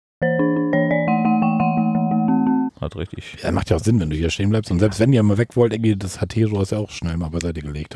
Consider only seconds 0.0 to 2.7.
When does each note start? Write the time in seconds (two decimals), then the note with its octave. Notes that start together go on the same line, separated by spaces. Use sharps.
0.22 E3 C5
0.39 D4
0.56 D4
0.73 E3 C#5
0.91 E3 D5
1.07 A3 F#5
1.25 A3 F#5
1.42 E3 G5
1.60 E3 F#5
1.77 A3
1.95 E3
2.11 A3
2.28 C4
2.47 C4